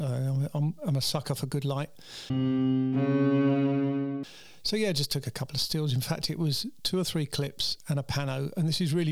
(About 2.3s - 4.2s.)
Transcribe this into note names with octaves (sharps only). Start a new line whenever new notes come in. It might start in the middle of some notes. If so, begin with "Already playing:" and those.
Already playing: C3
C#3